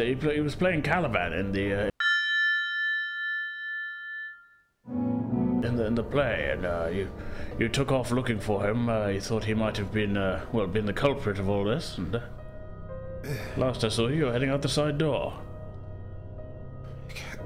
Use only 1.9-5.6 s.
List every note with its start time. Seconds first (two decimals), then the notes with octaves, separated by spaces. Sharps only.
2.00 F6 A6
4.87 A#1 F2 A2 B3 C#4
5.25 C2 C3 F#3 A3 B3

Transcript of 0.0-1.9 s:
he, play, he was playing Caliban in the uh,